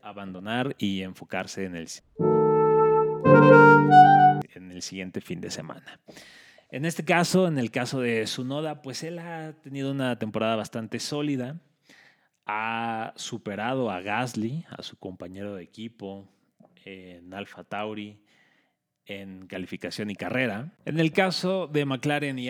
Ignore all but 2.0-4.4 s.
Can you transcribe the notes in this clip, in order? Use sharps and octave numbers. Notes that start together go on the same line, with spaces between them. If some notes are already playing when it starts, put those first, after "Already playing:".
D#3 F#3 A3 A4
D3 G3 A#3 C5
A#4
C5
A#4
F#5
G5
F#5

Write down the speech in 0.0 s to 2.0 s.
abandonar y enfocarse en el,